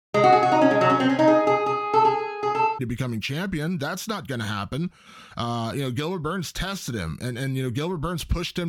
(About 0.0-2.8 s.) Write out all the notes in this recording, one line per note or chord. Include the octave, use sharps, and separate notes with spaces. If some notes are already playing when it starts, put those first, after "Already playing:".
G#3
F#4
G#4
F#4
D#4
C#4
G#3
F#3
C#4
C4
C#4
D#4
G#4
G#4
G#4
A4
G#4
G#4
A4